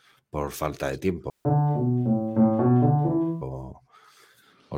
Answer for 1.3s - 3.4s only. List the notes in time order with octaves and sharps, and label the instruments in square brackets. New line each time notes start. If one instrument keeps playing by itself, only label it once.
[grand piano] D3
B2
A2
A2
B2
D3
E3